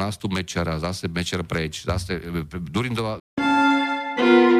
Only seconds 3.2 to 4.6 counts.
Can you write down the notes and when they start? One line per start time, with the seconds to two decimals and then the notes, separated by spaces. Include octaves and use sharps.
3.38 C#4 F5 A5
4.17 B3 F4 A#4 B6